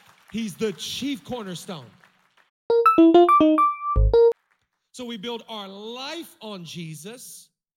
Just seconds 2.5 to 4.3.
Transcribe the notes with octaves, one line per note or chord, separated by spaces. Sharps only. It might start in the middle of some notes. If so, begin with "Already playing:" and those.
A#4
E6
E4
F4
D6
D#4
D6
G#1
A#4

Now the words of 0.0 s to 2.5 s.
He's the chief cornerstone.